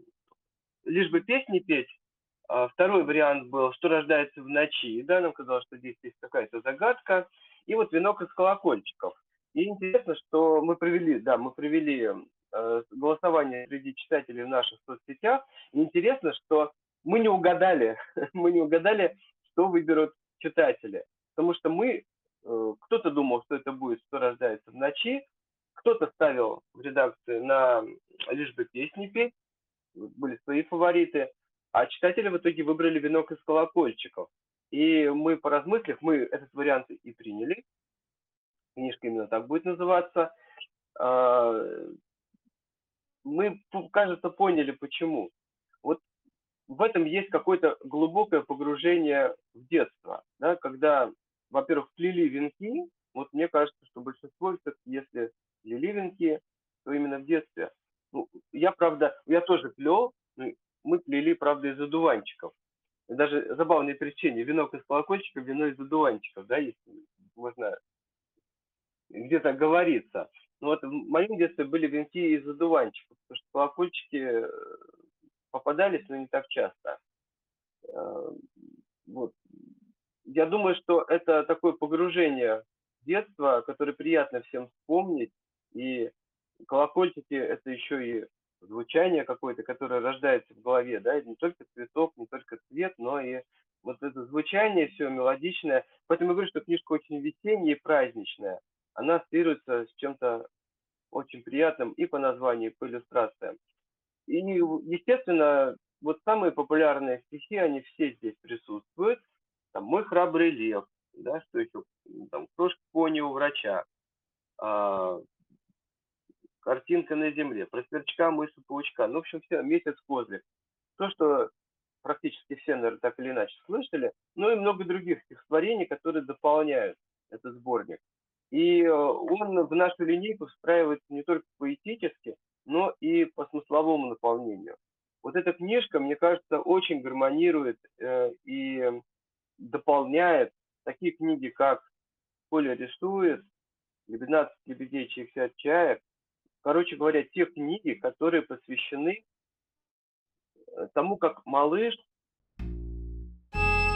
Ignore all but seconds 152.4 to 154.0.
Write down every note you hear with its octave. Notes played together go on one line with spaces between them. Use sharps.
A#1
F1 B1 G#4 E7